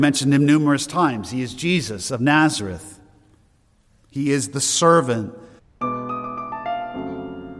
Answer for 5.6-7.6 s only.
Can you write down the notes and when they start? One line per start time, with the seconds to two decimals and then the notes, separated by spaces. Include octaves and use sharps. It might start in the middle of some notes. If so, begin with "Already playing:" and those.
5.81 B2 G#3 B3 D6
6.09 D#6
6.24 D6
6.38 D6
6.52 A5
6.66 F5
6.94 F2 C#3 F#3 A3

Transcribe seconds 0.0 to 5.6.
mentioned him numerous times. He is Jesus of Nazareth. He is the servant,